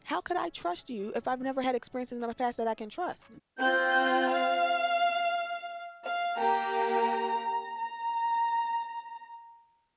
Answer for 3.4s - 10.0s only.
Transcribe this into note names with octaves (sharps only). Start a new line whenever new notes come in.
C4 F4 G6
F5
F5
A#3 G4 A#5
A#5